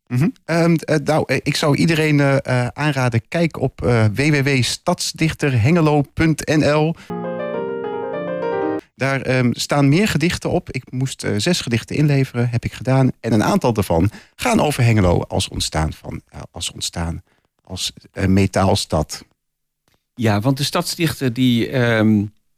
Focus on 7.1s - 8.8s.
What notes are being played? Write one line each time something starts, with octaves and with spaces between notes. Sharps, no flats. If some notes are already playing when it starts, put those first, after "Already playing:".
Already playing: A#2 F3 G#4
C5
D5
C3 G3 A#4
A#4
G#4
A#4
C5
D3 F3 D5
C5
A#4
G4
D#4